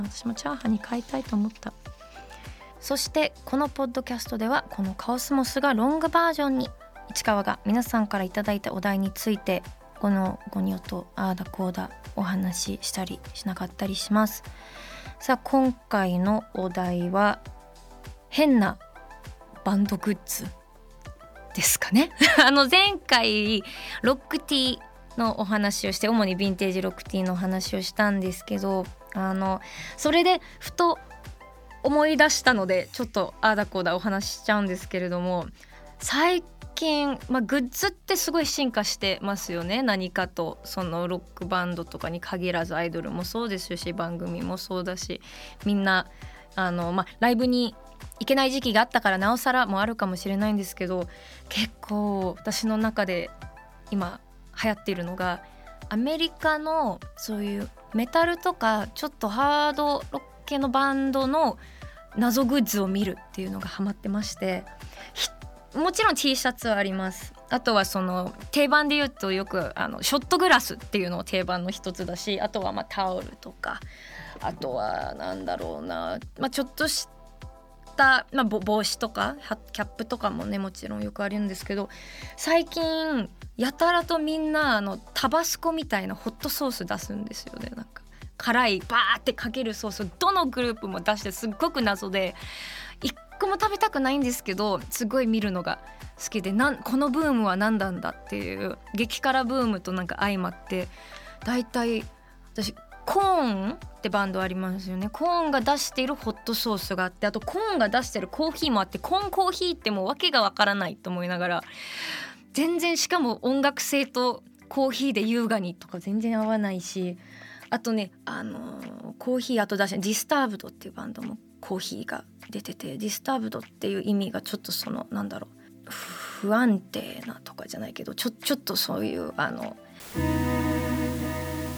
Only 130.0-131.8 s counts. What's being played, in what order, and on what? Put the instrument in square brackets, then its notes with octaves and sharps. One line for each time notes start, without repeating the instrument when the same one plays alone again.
[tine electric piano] E2 C#3 G#3 C#4 E4 [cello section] B3 D#4
[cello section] B3 D#4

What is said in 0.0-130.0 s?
私もチャーハンに買いたいと思った。そしてこのポッドキャストではこのカオスモスがロングバージョンに市川が皆さんから頂いたお題についてこのゴニョとああだこうだお話ししたりしなかったりします。さあ今回のお題は変なバンドグッズ。ですかね。あの前回ロックティーのお話をして主にヴィンテージロックティーのお話をしたんですけどあのそれでふと思い出したのでちょっとああだこうだお話ししちゃうんですけれども最近、まあ、グッズってすごい進化してますよね。何かとそのロックバンドとかに限らずアイドルもそうですし番組もそうだしみんなあの、まあ、ライブに行けない時期があったからなおさらもあるかもしれないんですけど結構私の中で今流行っているのがアメリカのそういうメタルとかちょっとハードロック系のバンドの謎グッズを見るっていうのがハマってまして もちろん T シャツはあります。あとはその定番で言うとよくあのショットグラスっていうのを定番の一つだしあとはまあタオルとかあとはなんだろうな、まあ、ちょっとした、たまあ、帽子とかキャップとかもねもちろんよくあるんですけど最近やたらとみんなあのタバスコみたいなホットソース出すんですよね。なんか辛いバーってかけるソースどのグループも出してすっごく謎で一個も食べたくないんですけどすごい見るのが好きでなんこのブームは何なんだっていう激辛ブームとなんか相まって大体私コーンってバンドありますよね。コーンが出しているホットソースがあってあとコーンが出してるコーヒーもあってコーンコーヒーってもう訳がわからないと思いながら全然しかも音楽性とコーヒーで優雅にとか全然合わないし あとねあのー、コーヒー後出し Disturbed っていうバンドもコーヒーが出てて disturbed っていう意味がちょっとそのなんだろう不安定なとかじゃないけどちょちょっとそういうあの